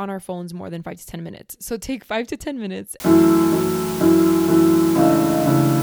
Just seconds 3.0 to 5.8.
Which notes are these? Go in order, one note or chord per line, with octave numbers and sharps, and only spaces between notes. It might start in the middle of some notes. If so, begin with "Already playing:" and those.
F#2 E3 A3 E4
F#2 E3 A3 E4
F#2 E3 A3 E4
F#2 E3 A3 E4
C#2 C#3 E3 A3 D4
C#2 C#3 E3 A3 D4